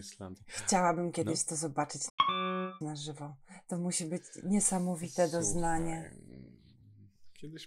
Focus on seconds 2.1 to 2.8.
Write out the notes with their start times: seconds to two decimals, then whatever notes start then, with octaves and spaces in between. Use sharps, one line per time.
2.20 C#6
2.28 F#3 D6